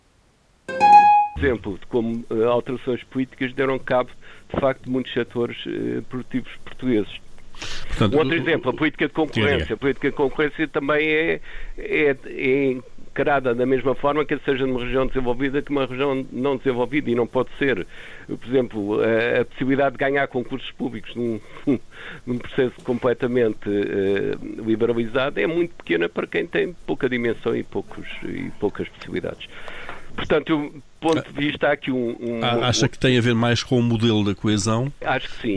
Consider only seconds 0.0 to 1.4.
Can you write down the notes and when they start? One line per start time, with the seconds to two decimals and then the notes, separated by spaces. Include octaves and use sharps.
0.68 C5
0.80 G#5
0.92 G#5